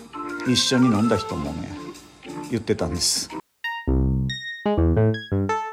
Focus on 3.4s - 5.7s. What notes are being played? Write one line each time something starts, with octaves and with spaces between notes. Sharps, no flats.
A#5
C2
A#6
G#3
E2
A2
G#6
G2
A4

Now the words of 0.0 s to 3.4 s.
一緒に飲んだ人もね言ってたんです。